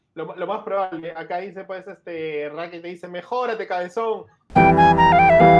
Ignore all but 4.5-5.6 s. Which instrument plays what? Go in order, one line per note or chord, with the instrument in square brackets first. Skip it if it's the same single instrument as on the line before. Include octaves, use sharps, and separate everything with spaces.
[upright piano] F2 E3 G3 [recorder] G5
[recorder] G#5
A#5
F5
G5
E5
[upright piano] E3 G3 [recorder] F5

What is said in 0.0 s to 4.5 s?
Lo, lo más probable. Acá dice, pues, este, Raquel te dice, mejórate, cabezón.